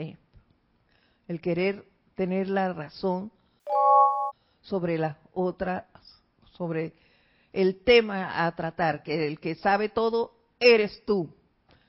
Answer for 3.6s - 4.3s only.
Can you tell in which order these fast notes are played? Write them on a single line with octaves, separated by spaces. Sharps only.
D5 G#5 C5 C#6